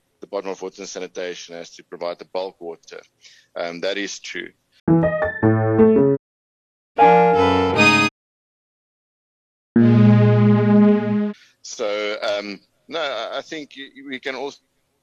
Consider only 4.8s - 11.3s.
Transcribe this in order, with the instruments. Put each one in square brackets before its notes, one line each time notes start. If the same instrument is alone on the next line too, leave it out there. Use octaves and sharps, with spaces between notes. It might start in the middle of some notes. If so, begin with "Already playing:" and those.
[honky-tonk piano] E3
D#5
A6
A2
A3
C#3
[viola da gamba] F3 D4 [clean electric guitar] A#4 F5 G#5
[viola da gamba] F#2 A4 B4
[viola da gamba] G#2 C#3 A3 [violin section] D#4 G#4 D#6
[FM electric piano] A#2 [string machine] G#3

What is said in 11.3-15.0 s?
So um, no, I think we can also